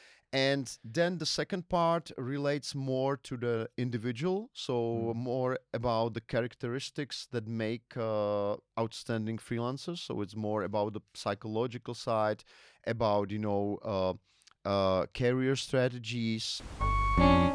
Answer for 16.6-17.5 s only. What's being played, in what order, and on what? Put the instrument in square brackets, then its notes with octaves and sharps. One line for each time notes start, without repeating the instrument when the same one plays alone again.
[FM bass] G1 [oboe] C#6
[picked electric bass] F2 [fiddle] C#4 D4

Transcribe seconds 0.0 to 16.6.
And then the second part relates more to the individual, so mm. more about the characteristics that make uh, outstanding freelancers. So it's more about the psychological side, about you know. Uh, uh, career strategies.